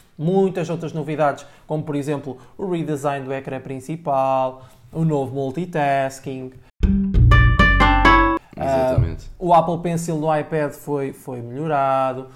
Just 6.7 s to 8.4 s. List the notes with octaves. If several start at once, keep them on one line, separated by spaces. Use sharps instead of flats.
G3
F1 A#1
D5
F#1 D5
C4 D4
E4 C#5